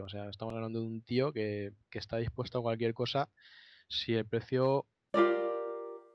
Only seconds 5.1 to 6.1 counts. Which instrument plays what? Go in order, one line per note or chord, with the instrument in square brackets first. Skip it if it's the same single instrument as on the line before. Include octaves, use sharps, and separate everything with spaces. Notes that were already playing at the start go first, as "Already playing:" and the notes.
[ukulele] F4 G4 A#4 D5